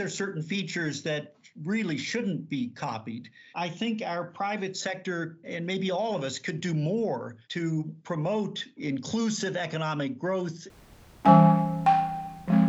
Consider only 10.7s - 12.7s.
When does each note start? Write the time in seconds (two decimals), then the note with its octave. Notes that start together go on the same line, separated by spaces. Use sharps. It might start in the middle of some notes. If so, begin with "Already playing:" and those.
11.25 E3 G3 C#4 G#5
11.86 G5
12.48 F3 G#3 C4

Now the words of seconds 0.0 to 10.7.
are certain features that really shouldn't be copied. I think our private sector and maybe all of us could do more to promote inclusive economic growth.